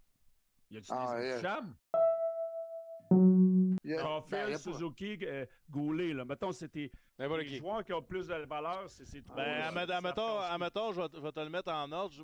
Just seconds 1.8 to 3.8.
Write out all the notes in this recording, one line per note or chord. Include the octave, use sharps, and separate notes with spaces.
E5
F#3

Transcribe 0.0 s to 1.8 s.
Y a-tu Ah, des yeah. intouchables?